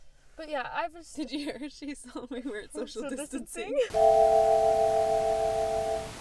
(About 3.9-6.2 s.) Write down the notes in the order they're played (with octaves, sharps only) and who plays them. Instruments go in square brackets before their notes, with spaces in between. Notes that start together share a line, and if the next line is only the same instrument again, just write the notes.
[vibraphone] A4 E5 F5 G5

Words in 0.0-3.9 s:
But yeah, I've just Did you hear she saw me wear social, Social distancing?